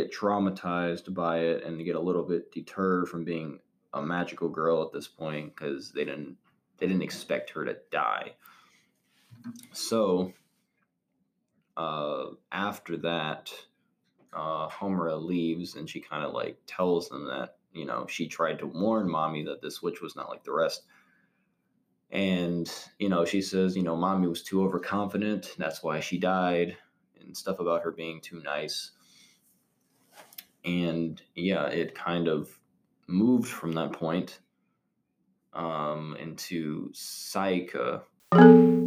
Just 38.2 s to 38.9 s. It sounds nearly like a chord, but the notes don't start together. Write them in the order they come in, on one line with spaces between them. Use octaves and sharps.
F3 G#4 B3 A4